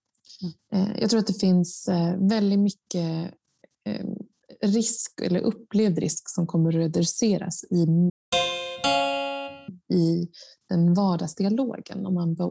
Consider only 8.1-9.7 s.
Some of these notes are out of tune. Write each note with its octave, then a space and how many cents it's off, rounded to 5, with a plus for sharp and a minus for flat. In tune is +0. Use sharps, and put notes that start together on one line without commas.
F4 +15 C5 +0
C#4 +0 F5 +0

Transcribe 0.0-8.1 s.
Mm. Eh, jag tror att det finns eh, väldigt mycket eh, risk eller upplevd risk som kommer att reduceras i,